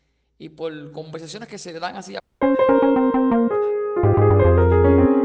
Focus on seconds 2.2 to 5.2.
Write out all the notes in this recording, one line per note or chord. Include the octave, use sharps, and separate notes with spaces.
C#4 C5
C5
C#4 A#4
C#4
C4
C4
A#3
G#4
F4
G#2 G4
G4
G#2 G#4
G2
C5
F2
A#4
G#4
C#4
C4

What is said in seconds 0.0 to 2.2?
Y por conversaciones que se dan así a